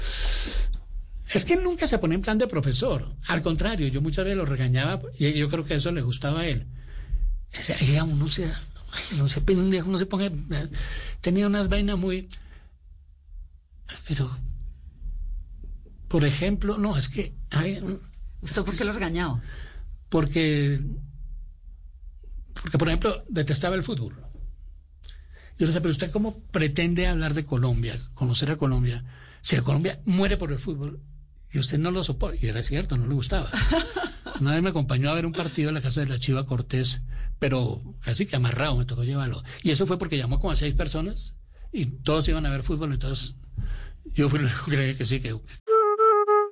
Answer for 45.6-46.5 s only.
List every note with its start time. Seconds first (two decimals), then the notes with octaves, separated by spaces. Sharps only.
45.68 A4
45.83 G#4
45.97 A4
46.12 G#4
46.27 G#4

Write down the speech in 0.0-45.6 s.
Es que nunca se pone en plan de profesor. Al contrario, yo muchas veces lo regañaba y yo creo que eso le gustaba a él. O sea, uno se, no se pendejo, no se ponga. Tenía unas vainas muy. Pero, por ejemplo, no, es que ¿Usted por qué lo regañaba? Porque, porque por ejemplo, detestaba el fútbol. Yo le decía, pero usted cómo pretende hablar de Colombia, conocer a Colombia, si Colombia muere por el fútbol y usted no lo soporta. Y era cierto, no le gustaba. Una vez me acompañó a ver un partido en la casa de la Chiva Cortés, pero casi que amarrado me tocó llevarlo. Y eso fue porque llamó como a seis personas y todos iban a ver fútbol, entonces yo fui el único que creí que sí, que,